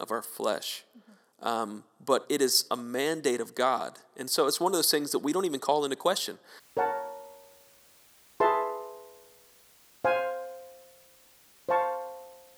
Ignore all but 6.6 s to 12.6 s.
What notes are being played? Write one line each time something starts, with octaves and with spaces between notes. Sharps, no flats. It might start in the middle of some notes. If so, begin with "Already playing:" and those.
A#4 C#5 F#5 A5
G#4 B4 E5 A5 C6
C5 F5 G#5
C5 F5 A5 C#6